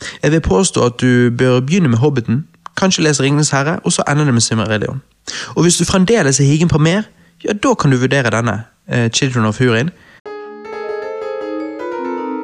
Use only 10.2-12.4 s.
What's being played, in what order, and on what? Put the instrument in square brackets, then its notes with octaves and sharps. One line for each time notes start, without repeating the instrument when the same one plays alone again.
[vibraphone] D4 [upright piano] G#4
[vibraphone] A3
[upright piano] A4 [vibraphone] A#4
[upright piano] G#4
[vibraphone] D#5
[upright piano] G#4
[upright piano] A4 [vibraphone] C5
[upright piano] G#4 [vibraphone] C5
[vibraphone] D#4 [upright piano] G#4
[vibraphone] C#5
[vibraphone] F4 [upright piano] B4
[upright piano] A#4
[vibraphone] C4
[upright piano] A4
[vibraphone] D#4 [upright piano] A#4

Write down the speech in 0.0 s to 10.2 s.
Jeg vil påstå at du bør begynne med Hobbiten, kanskje lese Ringenes herre, og så ende det med Simmerillion. Og hvis du fremdeles er higen på mer, ja, da kan du vurdere denne, eh, Children of Hurin,